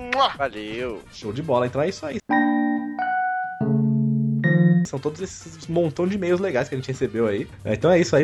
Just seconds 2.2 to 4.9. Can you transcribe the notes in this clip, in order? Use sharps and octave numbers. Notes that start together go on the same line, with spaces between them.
A#3 D4 G5 B5 A#6
F#5 F#6
C#3 A3
D#3 F3 A#6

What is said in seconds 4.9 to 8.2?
São todos esses montão de e-mails legais que a gente recebeu aí. Então é isso aí.